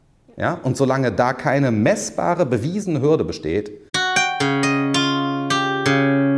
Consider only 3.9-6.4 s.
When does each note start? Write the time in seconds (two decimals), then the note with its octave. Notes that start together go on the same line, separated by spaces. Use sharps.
3.94 F#4
4.16 G5
4.40 C#3
4.63 D#5
4.94 F4
5.50 G4
5.86 C#3